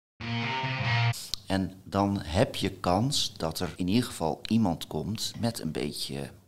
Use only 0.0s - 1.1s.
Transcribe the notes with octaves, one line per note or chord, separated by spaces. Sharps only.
A#2
C3
C3
G2
A#2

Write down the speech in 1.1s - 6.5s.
En dan heb je kans dat er in ieder geval iemand komt met een beetje